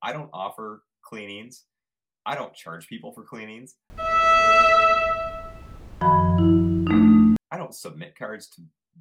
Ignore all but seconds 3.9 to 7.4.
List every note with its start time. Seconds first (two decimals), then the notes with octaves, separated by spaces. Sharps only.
4.03 E5
6.01 F#2 D#3 F3 B5
6.38 E4
6.87 A3 D4 D#4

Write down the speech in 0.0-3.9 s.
I don't offer cleanings. I don't charge people for cleanings.